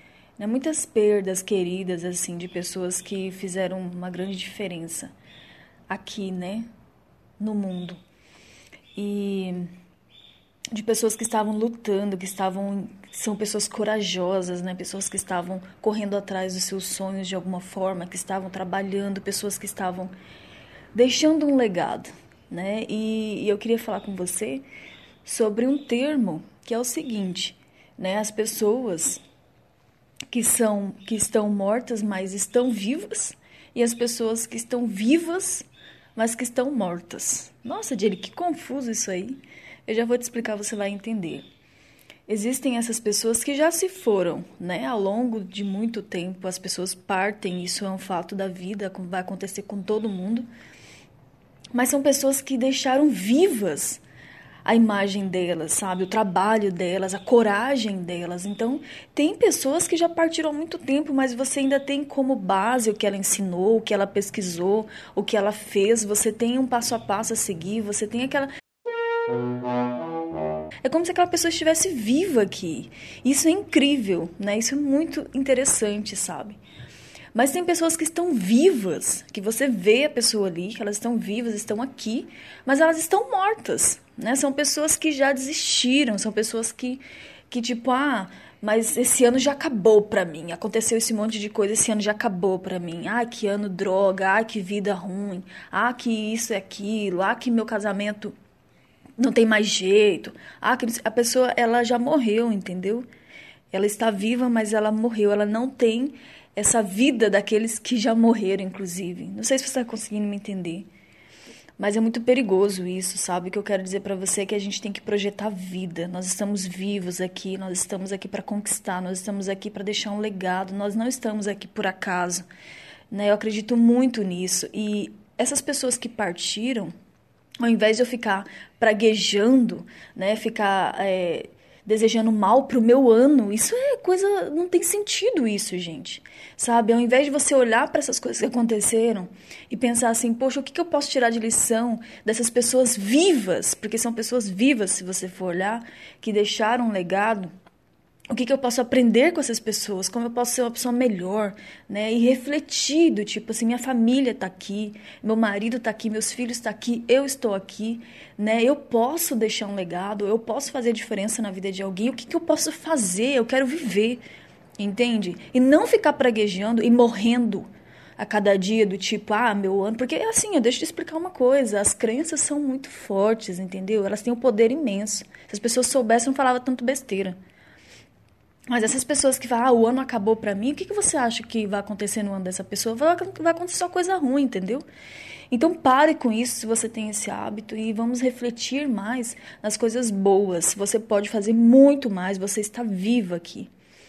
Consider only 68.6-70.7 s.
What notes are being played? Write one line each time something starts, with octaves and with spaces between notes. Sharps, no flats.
A#4
B2
B2
E3
D#2